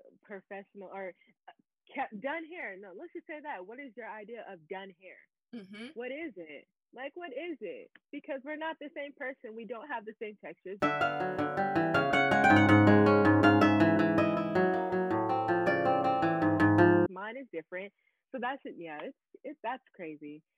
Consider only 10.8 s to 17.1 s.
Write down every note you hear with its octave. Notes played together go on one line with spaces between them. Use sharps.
D3 E5
B3 F5
F#3
D3
G3
E3
C#3 F5
C#3 F#5
G#3 F#5
G5
G#2
F#5
G#2 F#5
G#3
C#4
G#2
G#2 F5
G#2 E5
E3
E3
E4 D#5
E4
F#3
A#3
F#3
A2
C4
F3
C#3 D5
C4
C4
E3
G#2
G#2
F3